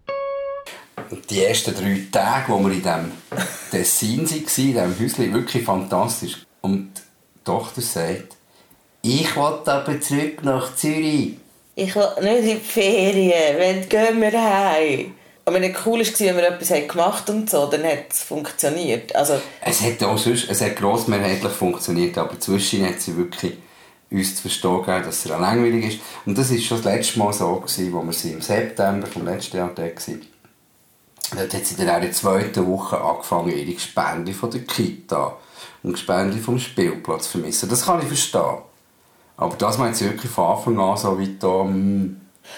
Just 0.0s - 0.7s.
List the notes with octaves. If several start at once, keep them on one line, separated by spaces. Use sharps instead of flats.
C#5